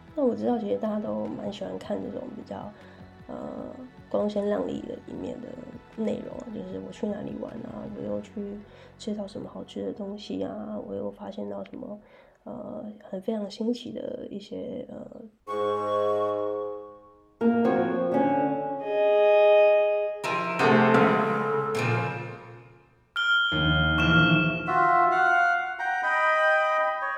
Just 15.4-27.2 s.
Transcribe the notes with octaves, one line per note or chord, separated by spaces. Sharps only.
G#2 C#6
A#3 A#4
F3 C4 F#4 C#5
D3 C#4
G#4 D#5
F3 E4 A#4
C3 A3 G#4 A4 F#5
C#2 C#3 A4
A#2 C#3 F3
F6 G7
D#2
A#1 E3 C#6 F6 E7
F4 F#4 E5
F5 F#5
F#5 G5 A#5
D#5 G5 B5
C#5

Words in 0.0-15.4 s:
那我知道，其实大家都蛮喜欢看这种比较呃光鲜亮丽的一面的内容啊，就是我去哪里玩啊，我又去吃到什么好吃的东西啊，我又发现到什么呃很非常新奇的一些呃。